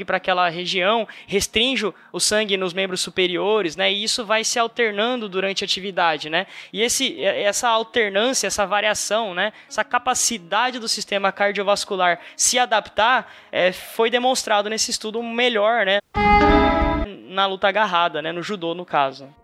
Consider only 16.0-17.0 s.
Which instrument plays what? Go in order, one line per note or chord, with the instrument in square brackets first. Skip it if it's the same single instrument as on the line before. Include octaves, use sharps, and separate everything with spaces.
[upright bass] G#3 [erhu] G#4
[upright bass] F3
C4
D4
[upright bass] C4 [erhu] E4
[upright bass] D4